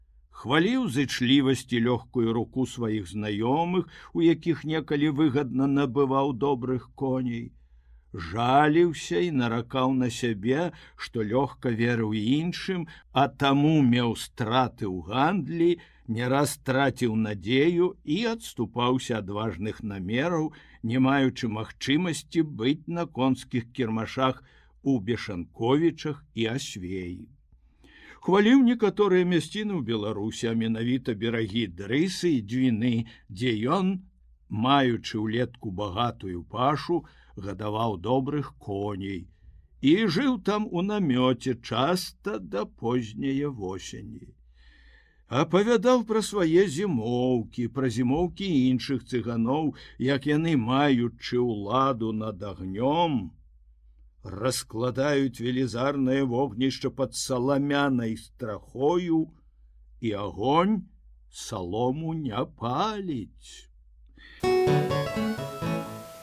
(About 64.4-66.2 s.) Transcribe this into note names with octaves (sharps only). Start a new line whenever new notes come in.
E2 F#4
D3 F#3 B3
D3 C#5
E5
A3 C#4
F#5
C#3 E5
E3 A3 C#4
A2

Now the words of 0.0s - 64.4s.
Хваліў зычлівасці лёгкую руку сваіх знаёмых, у якіх некалі выгадна набываў добрых коней. Жаліўся і наракаў на сябе, што лёгка верыў іншым, а таму меў страты ў гандлі, не раз траціў надзею і адступаўся ад важных намераў, не маючы магчымасці быць на конскіх кірмашах у бешанковічах і асвеі. Хваліў некаторыя мясціны ў Беларусі, а менавіта берагі дрысы і дзвіны, дзе ён, маючы ўлетку багатую пашу, гадаваў добрых коней і жыў там у намёце часта да позняе восені. Апавядаў пра свае зімоўкі пра зімоўкі іншых цыганоў як яны маючы ўладу над агнём раскладаюць велізарнае вогнішча под саламянай страхою і агонь салому не паліць.